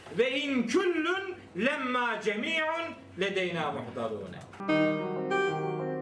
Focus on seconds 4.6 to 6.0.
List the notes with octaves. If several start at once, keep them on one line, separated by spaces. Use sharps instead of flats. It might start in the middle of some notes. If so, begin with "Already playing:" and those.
Already playing: G3
D#3 D#4
D#3
F#3
C4
F#4 G4
D#3
F#3
C4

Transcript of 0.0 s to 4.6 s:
Ve in küllün lemma cemi'un ledeyna muhdarune.